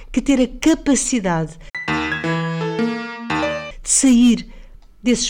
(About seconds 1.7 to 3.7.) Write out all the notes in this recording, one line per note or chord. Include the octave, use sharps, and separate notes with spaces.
B6
D#2
G#6
E3
A4
A#3
D#2
D5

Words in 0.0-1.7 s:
que ter a capacidade